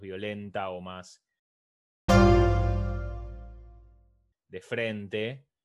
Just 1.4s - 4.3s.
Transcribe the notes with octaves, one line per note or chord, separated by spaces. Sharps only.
A1 G2 F4 C5 D5 F5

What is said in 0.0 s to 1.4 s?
violenta o más